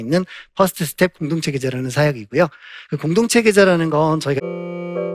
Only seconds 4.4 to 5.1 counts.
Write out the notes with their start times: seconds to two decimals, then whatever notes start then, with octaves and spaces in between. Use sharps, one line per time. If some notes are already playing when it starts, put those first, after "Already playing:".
Already playing: F3 G4 B4 D5
4.95 G4 B4 D5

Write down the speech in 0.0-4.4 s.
있는 First Step 공동체 계좌라는 사역이고요. 그 공동체 계좌라는 건 저희가